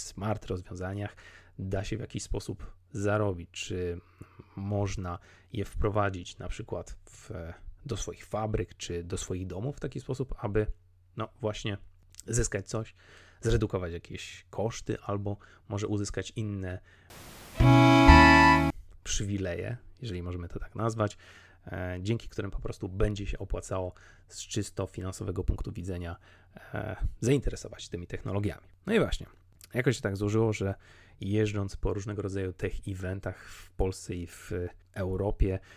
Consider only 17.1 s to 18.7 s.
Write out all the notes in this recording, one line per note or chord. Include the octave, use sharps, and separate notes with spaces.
B2 C#4 E4
D#2 A5 B5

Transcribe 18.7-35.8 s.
przywileje, jeżeli możemy to tak nazwać, dzięki którym po prostu będzie się opłacało z czysto finansowego punktu widzenia e, zainteresować tymi technologiami. No i właśnie, jakoś się tak złożyło, że jeżdżąc po różnego rodzaju tech eventach w Polsce i w Europie,